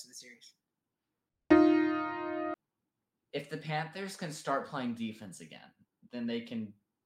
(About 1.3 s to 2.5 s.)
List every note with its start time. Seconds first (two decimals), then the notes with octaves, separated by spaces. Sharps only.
1.50 D#4 F4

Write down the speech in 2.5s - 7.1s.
If the Panthers can start playing defense again, then they can